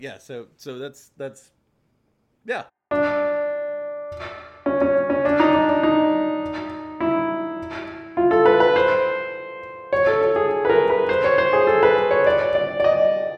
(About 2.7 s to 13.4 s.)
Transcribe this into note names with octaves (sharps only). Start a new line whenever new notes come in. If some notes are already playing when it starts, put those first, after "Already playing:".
D4
C#4
C#4
C#4
D4
D#4
D4
D4
D#4
E4
F4
A4
B4
B4
C5
C#5
A4
A4
G#4
B4
A#4
B4
C5
C#5
C5
G#4
A4
B4
C#5
D5
D5
D5
D#5